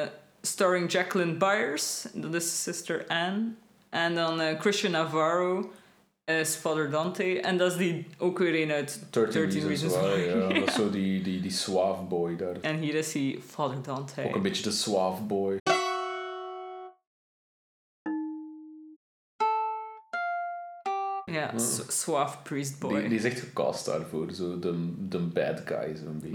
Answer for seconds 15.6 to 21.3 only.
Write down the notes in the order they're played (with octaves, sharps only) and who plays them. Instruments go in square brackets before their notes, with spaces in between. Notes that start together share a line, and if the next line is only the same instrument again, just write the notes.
[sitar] F#4 E5
[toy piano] D#4
[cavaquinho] A4
F5
G4